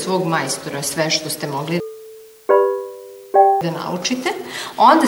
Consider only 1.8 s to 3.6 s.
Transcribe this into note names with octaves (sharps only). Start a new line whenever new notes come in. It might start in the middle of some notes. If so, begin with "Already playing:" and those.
Already playing: A4
G4 B4 D5 B5
G4 D5 G5